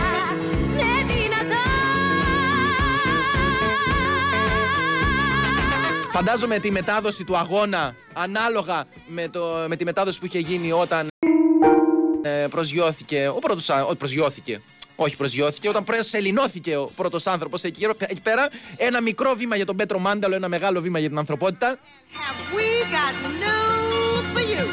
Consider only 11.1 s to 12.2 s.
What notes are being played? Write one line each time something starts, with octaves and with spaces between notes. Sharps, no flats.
D#4 E4
F4 A#4 G5